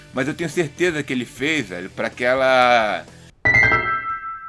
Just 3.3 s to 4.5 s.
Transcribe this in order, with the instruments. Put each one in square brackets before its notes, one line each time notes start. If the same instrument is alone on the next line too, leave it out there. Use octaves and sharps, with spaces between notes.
[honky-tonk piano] B6
C7
G6
E6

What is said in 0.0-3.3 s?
Mas eu tenho certeza que ele fez, velho, pra aquela.